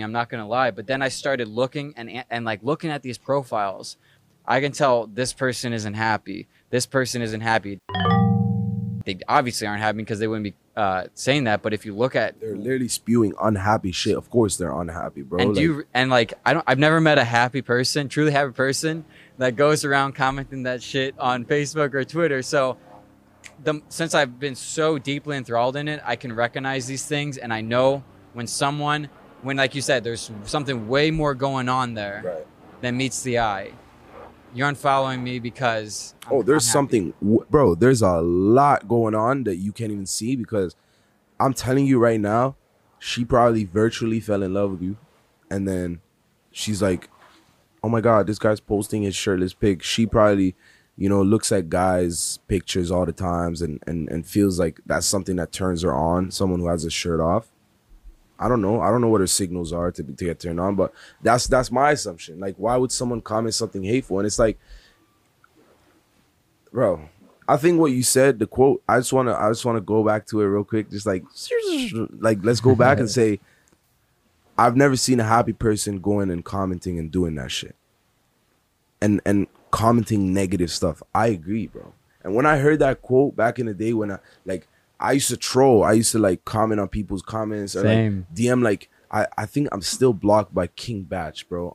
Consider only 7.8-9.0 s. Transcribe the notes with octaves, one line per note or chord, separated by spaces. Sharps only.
G2
F#3
F3
A#2
G3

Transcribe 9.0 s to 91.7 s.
They obviously aren't happy because they wouldn't be uh, saying that. But if you look at they're literally spewing unhappy shit. Of course, they're unhappy, bro. and Like, you, and like I don't I've never met a happy person, truly happy person that goes around commenting that shit on Facebook or Twitter. So the since I've been so deeply enthralled in it, I can recognize these things and I know when someone when like you said there's something way more going on there right. than meets the eye. You're unfollowing me because I'm- Oh, there's something, bro. There's a lot going on that you can't even see because I'm telling you right now, she probably virtually fell in love with you, and then she's like, "Oh my god, this guy's posting his shirtless pic." She probably, you know, looks at guys' pictures all the times and and and feels like that's something that turns her on. Someone who has a shirt off. I don't know. I don't know what her signals are to, be, to get turned on, but that's that's my assumption. Like, why would someone comment something hateful? And it's like, bro, I think what you said, the quote. I just wanna, I just wanna go back to it real quick. Just like, like, let's go back and say, I've never seen a happy person going and commenting and doing that shit, and and commenting negative stuff. I agree, bro. And when I heard that quote back in the day, when I like, I used to troll. I used to like comment on people's comments or Same. like DM. Like, I I think I'm still blocked by King Bach, bro.